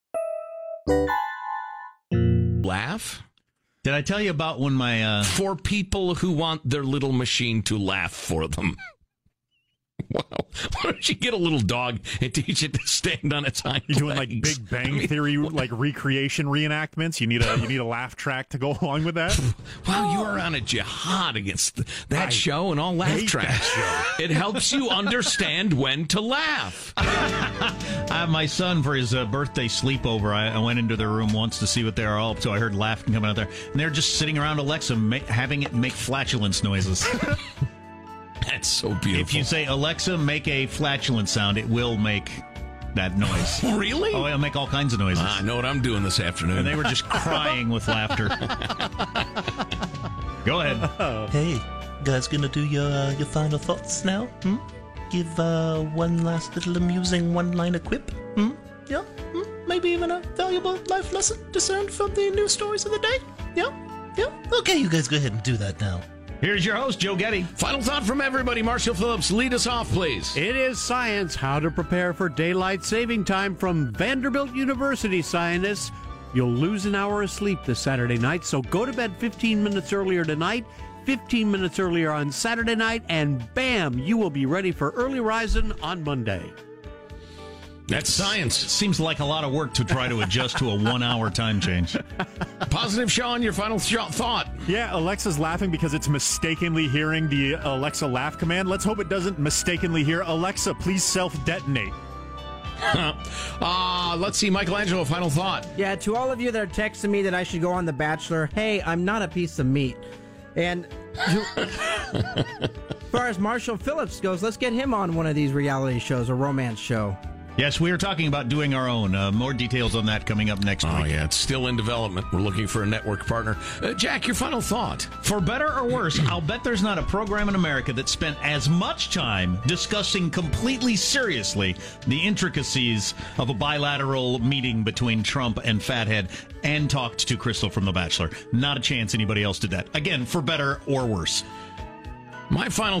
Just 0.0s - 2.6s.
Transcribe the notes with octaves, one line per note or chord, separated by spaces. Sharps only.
D#5 E5
D2 D4 G4 B4 F#5 A#6
G#5 A5 B5 C6 F#6 A6
F2 A#2 F3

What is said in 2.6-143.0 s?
laugh? Did I tell you about when my uh, For people who want their little machine to laugh for them. Wow. Why don't you get a little dog and teach it to stand on its hind You're doing like legs? Big Bang Theory, like recreation reenactments? You need a you need a laugh track to go along with that. Wow, you are on a jihad against th- that show and all laugh tracks. It helps you understand when to laugh. I have my son for his uh, birthday sleepover. I, I went into their room once to see what they were all up to. I heard laughing coming out there, and they're just sitting around Alexa, ma- having it make flatulence noises. That's so beautiful. if you say Alexa, make a flatulent sound, it will make that noise. really? Oh, it'll make all kinds of noises. I know what I'm doing this afternoon. and they were just crying with laughter. Go ahead. Hey, guys, gonna do your uh, your final thoughts now? Hmm? Give uh, one last little amusing one-liner quip? Hmm? Yeah? Hmm? Maybe even a valuable life lesson discerned from the news stories of the day? Yeah? Yeah? Okay, you guys go ahead and do that now. Here's your host, Joe Getty. Final thought from everybody. Marshall Phillips, lead us off, please. It is science how to prepare for daylight saving time from Vanderbilt University scientists. You'll lose an hour of sleep this Saturday night, so go to bed 15 minutes earlier tonight, 15 minutes earlier on Saturday night, and bam, you will be ready for early rising on Monday. That's science. Seems like a lot of work to try to adjust to a one-hour time change. Positive, Sean, your final th- thought. Yeah, Alexa's laughing because it's mistakenly hearing the Alexa laugh command. Let's hope it doesn't mistakenly hear Alexa, please self-detonate. uh, let's see, Michael Angelo, final thought. Yeah, to all of you that are texting me that I should go on The Bachelor, hey, I'm not a piece of meat. And to- as far as Marshall Phillips goes, let's get him on one of these reality shows, a romance show. Yes, we are talking about doing our own. Uh, more details on that coming up next week. Oh, week. yeah, it's still in development. We're looking for a network partner. Uh, Jack, your final thought. For better or worse, I'll bet there's not a program in America that spent as much time discussing completely seriously the intricacies of a bilateral meeting between Trump and Fathead and talked to Krystal from The Bachelor. Not a chance anybody else did that. Again, for better or worse. My final